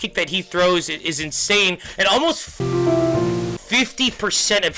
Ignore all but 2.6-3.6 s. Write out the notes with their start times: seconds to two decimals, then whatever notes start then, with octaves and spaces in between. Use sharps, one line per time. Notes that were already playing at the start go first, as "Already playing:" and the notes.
Already playing: C3 F3 G4
2.73 F4
2.87 E4
3.00 E4
3.14 A#2 F3 F4